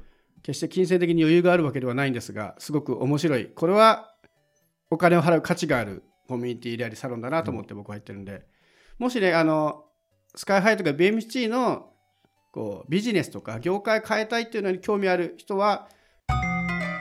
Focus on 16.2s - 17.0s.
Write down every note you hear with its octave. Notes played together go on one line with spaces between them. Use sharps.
C2 A#2 F#5 D6 D#6
F3 C7
F4 B6
D#4 D5 D6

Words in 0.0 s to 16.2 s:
決して金銭的に余裕があるわけではないんですがすごく面白い。これはお金を払う価値があるコミュニティでありサロンだなと思って僕は言ってるんで、もしねあの スカイハイとか BMC の こうビジネスとか業界変えたいっていうのに興味ある人は